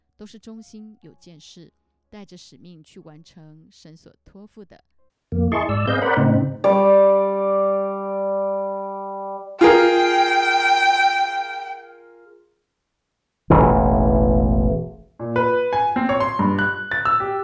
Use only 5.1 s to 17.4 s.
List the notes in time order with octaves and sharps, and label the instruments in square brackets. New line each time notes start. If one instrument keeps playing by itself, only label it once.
[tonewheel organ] F2 A#3
E4 G#4 D#5 A5 C6 C#6
G#2 D5 E6
C4 G#4 B4 D#5 F5 G6
A#4 C5 D5 F#5 B5
A2 C#3 C4 D#4
[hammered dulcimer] G3 D5
[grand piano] F4 G#4 A#4 [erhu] G5
[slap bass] E1 A1 E3
[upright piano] A#2
B4
G#5
C4
C#5
C6
G2
F#6
A6
E6
G4